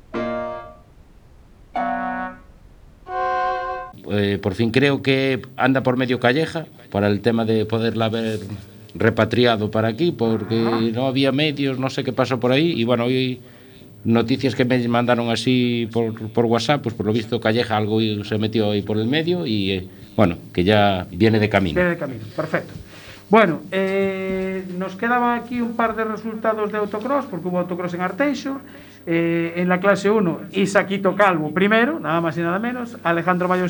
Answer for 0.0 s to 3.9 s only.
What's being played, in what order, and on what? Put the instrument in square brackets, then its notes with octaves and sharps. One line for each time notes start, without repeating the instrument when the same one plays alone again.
[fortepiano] A#2 A#3 [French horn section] D#5
[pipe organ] F#3 [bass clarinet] B3 [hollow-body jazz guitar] D5 F5 F#5
[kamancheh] F#4 C5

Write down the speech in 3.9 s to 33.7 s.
eh, por fin creo que anda por medio calleja para el tema de poderla haber repatriado para aquí, porque no había medios, no sé qué pasó por ahí y bueno, hoy noticias que me mandaron así por, por WhatsApp, pues por lo visto Calleja algo se metió ahí por el medio y eh, bueno, que ya viene de camino. Viene de camino, perfecto. Bueno, eh, nos quedaba aquí un par de resultados de autocross, porque hubo autocross en Arteixo. Eh, en la clase 1, Isaquito Calvo primero, nada más y nada menos, Alejandro Mayo